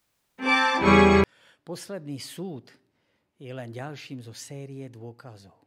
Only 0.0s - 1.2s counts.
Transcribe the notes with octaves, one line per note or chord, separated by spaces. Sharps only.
C4 A5 D6
E2 C#3 G3 E4 G#4 C#6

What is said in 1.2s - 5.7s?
Posledný súd je len ďalším zo série dôkazov